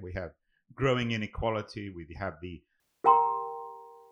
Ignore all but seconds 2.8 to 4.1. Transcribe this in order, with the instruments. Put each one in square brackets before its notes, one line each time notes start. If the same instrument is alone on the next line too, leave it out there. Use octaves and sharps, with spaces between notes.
[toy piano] G4 A#4 G5 A#5 C6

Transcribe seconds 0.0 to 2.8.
we have growing inequality. We have the,